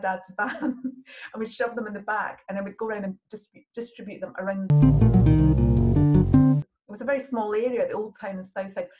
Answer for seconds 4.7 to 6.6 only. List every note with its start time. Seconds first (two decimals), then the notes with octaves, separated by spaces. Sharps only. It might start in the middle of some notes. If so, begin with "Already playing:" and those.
Already playing: D3
4.82 A1 C4
5.01 A#2 A3
5.14 F#3
5.20 C2
5.26 D#3
5.38 C2
5.58 A#2
5.77 F#1
5.96 D3
6.14 F#1 F#3
6.33 D3 C4